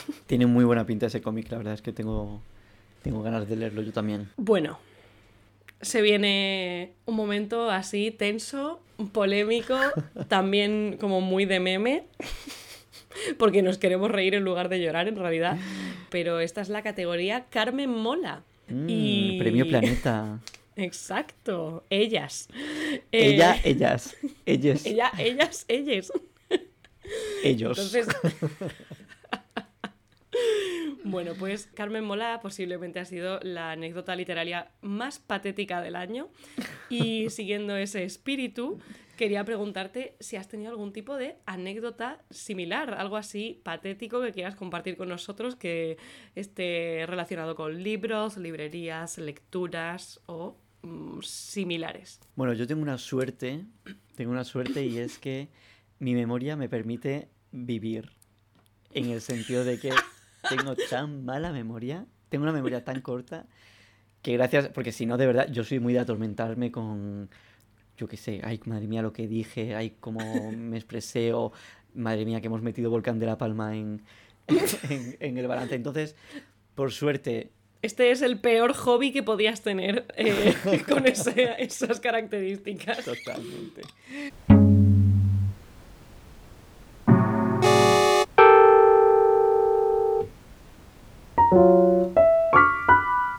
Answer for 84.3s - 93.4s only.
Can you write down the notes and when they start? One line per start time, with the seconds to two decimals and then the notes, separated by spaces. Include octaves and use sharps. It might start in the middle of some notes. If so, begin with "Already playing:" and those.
84.50 G2 G#3 C#4
87.08 A2 C3 F#3
87.62 F#4 G#4 D5
88.38 G4 A4 A#4 G5
91.38 A#5
91.52 F#3 F4
92.17 E5
92.53 C#6 D6 F6 B6
92.89 B5 F#6